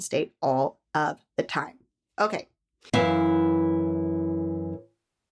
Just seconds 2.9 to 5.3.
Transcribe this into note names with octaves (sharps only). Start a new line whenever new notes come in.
F#2 E3 E4 E5 F5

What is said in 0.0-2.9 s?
state all of the time. Okay.